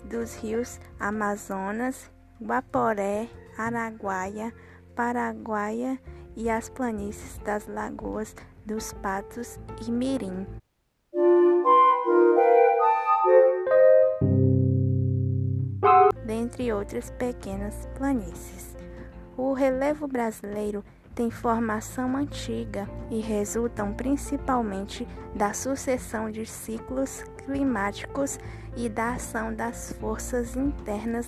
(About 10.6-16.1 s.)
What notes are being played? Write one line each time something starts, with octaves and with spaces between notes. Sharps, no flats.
D4 F4 D5
B4 G5 B5 C6
D#4 F4 A#4
A#4 B4 F5 G5
G5 A5 D#6
F#4 A4 C5 G5
C5 D#5
G2 C3
G4 G#4 F#5 C6 D#6 E6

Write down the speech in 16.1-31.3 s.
dentre outras pequenas planícies. O relevo brasileiro tem formação antiga e resultam principalmente da sucessão de ciclos climáticos e da ação das forças internas